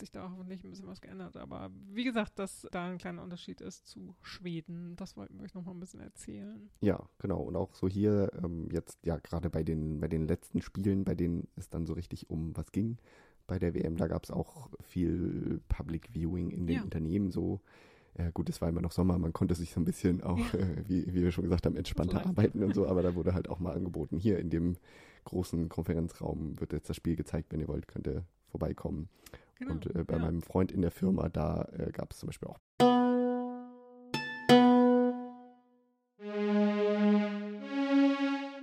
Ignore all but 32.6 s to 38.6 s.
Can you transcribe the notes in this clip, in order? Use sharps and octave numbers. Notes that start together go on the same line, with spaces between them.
B3
A5
B3
G#3
C#4